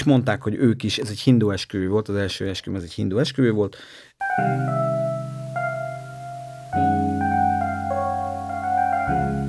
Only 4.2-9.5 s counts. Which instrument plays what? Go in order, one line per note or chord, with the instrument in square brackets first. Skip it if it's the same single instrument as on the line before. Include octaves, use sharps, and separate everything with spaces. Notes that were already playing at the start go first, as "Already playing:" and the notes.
[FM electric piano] G5
F#5
C3 D#3 G3 F5
E5
F5
F#2 D#3 G#3 C#4 F#5
G5
F#5
F5
C#5
F5
F#5
G5
F5
C#2 C#3 F3 G#3 F#5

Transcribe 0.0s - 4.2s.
mondták, hogy ők is, ez egy hindu esküvő volt, az első esküvő, ez egy hindu esküvő volt,